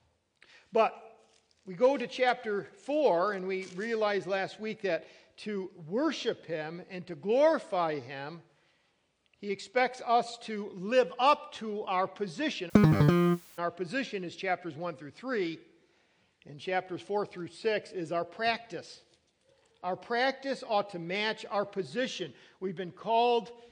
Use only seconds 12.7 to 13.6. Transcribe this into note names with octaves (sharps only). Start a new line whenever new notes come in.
G#3
D#3
G2
D3
F3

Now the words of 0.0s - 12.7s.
But we go to chapter 4, and we realized last week that to worship him and to glorify him he expects us to live up to our position.